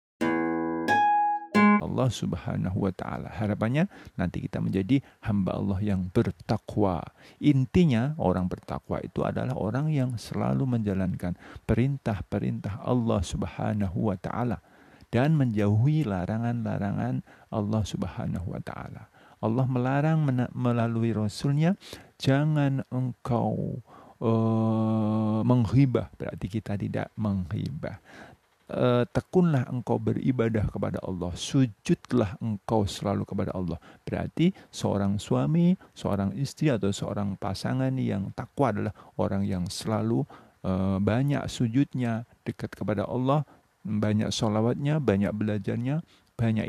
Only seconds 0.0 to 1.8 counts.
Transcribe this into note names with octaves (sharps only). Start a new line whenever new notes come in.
E2
G#5
G#3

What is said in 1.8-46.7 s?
Allah Subhanahu wa taala. Harapannya nanti kita menjadi hamba Allah yang bertakwa. Intinya orang bertakwa itu adalah orang yang selalu menjalankan perintah-perintah Allah Subhanahu wa taala dan menjauhi larangan-larangan Allah Subhanahu wa taala. Allah melarang melalui rasulnya jangan engkau uh, menghibah berarti kita tidak menghibah. Uh, tekunlah engkau beribadah kepada Allah, sujudlah engkau selalu kepada Allah. Berarti seorang suami, seorang istri atau seorang pasangan yang takwa adalah orang yang selalu uh, banyak sujudnya dekat kepada Allah, banyak solawatnya, banyak belajarnya, banyak